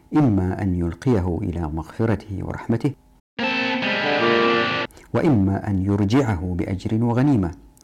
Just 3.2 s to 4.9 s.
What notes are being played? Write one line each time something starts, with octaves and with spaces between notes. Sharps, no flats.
A#3 C4 A5
G3 G#3
D3
A#2
C4 D4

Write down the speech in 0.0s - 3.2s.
إما أن يلقيه إلى مغفرته ورحمته